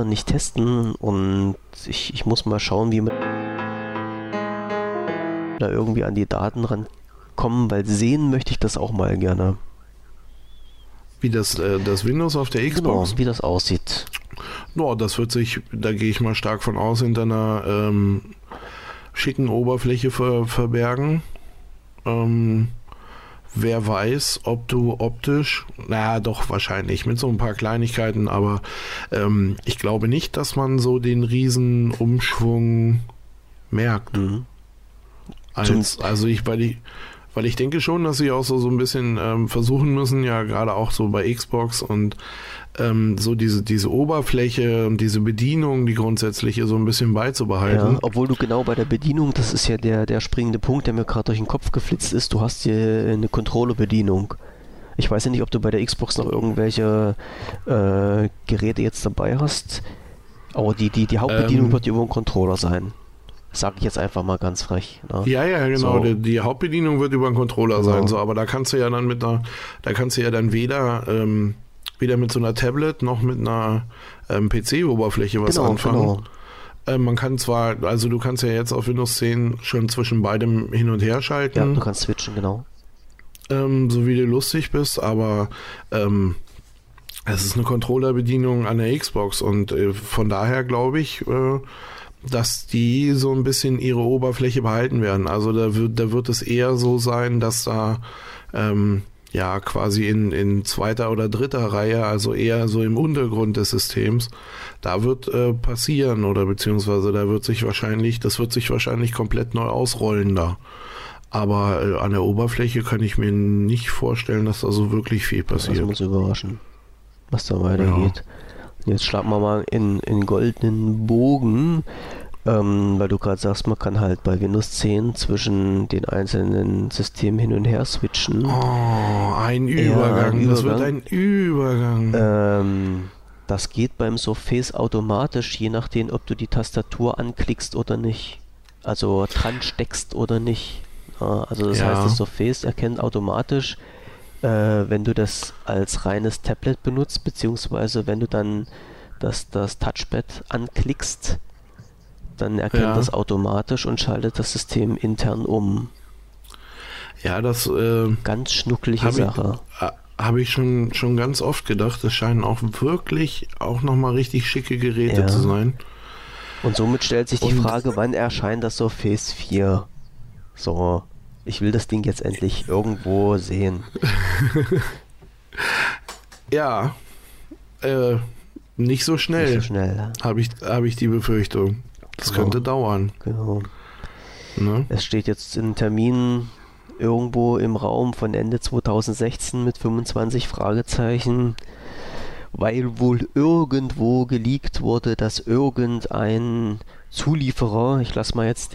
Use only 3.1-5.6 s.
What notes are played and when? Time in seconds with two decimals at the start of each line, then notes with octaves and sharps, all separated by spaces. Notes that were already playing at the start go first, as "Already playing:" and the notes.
Already playing: A2 E3 B3 C4 G#4
3.21 A2
3.58 A2
3.95 A2
4.33 G#3
4.69 G#3 G#4
4.94 F4
5.08 E3
5.20 E4